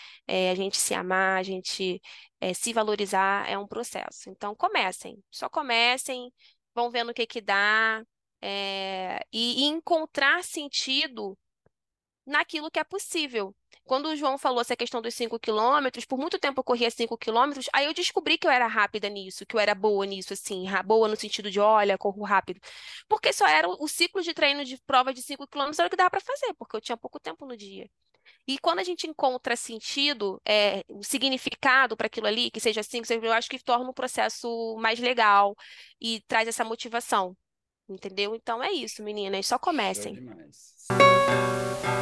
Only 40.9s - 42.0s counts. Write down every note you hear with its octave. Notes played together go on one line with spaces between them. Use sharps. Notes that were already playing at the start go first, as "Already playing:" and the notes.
Already playing: B2 G3
C#5
B2 G3
B2 G3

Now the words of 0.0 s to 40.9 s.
É, a gente se amar, a gente é, se valorizar é um processo. Então, comecem. Só comecem, vão vendo o que que dá é, e, e encontrar sentido naquilo que é possível. Quando o João falou essa questão dos 5 quilômetros, por muito tempo eu corria 5 quilômetros, aí eu descobri que eu era rápida nisso, que eu era boa nisso, assim, boa no sentido de, olha, corro rápido. Porque só era o, ciclo de treino de prova de 5 quilômetros era o que dava para fazer, porque eu tinha pouco tempo no dia. E quando a gente encontra sentido, é, o significado para aquilo ali, que seja assim, que seja, eu acho que torna o processo mais legal e traz essa motivação. Entendeu? Então é isso, meninas. Só Show comecem. demais.